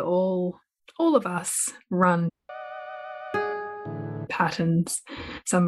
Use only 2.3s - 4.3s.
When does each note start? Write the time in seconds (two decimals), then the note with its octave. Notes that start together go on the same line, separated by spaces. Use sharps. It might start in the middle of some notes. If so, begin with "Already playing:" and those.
2.49 D5 D#5 F#5
3.34 G#4
3.85 A2 D3 E3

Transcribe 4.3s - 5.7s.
patterns. Some